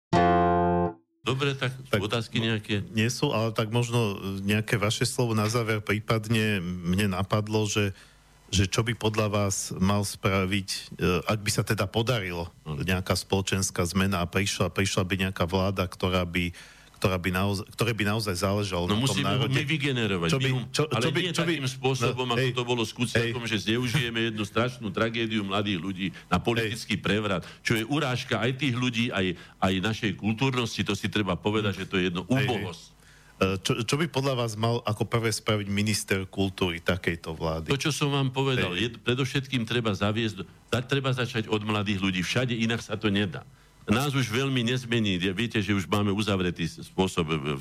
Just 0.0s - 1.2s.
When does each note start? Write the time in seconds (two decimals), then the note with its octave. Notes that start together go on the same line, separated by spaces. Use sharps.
0.13 F2 F3